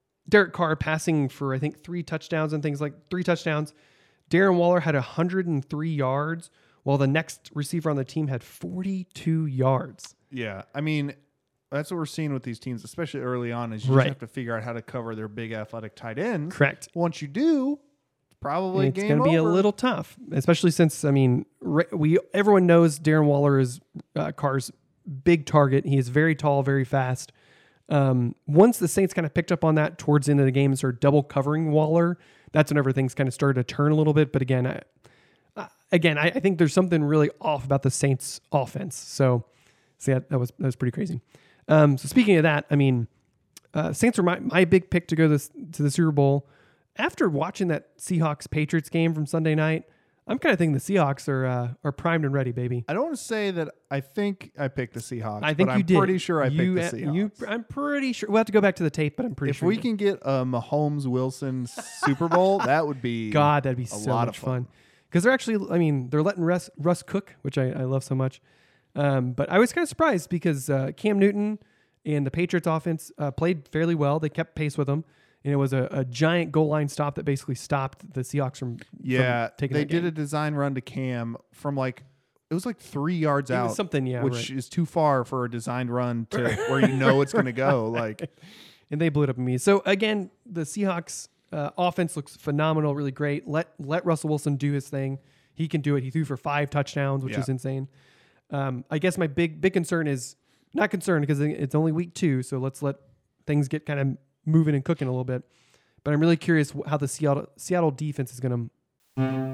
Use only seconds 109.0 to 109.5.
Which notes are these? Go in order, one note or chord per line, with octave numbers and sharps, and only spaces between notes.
C3